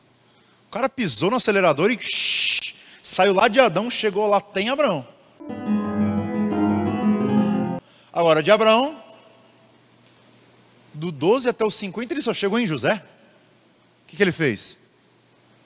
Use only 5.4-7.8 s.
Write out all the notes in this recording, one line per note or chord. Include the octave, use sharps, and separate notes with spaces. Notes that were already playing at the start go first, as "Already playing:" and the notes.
Already playing: D4 E4
B3
G#3
G2
E3
B3
G#3
G2 D#4 F4
E3
B3 E4 F#4
G#3
C3 G4
G#4
F3 F4 G4
C3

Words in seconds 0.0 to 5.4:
O cara pisou no acelerador e shh, saiu lá de Adão, chegou lá, tem Abraão.